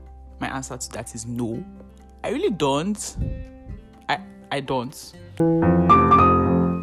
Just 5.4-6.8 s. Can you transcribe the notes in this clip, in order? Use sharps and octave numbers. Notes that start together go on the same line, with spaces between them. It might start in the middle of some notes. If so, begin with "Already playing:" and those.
Already playing: E3
F2
F1 D6
D6
F2 D#6
F2